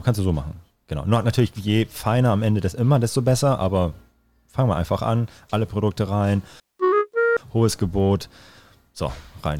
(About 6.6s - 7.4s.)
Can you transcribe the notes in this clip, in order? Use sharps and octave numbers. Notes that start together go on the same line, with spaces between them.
F#4
G#4
A#4